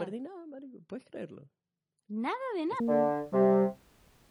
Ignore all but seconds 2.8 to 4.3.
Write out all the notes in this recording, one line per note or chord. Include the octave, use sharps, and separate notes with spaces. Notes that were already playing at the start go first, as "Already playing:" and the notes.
Already playing: A#3
D3
C3 G3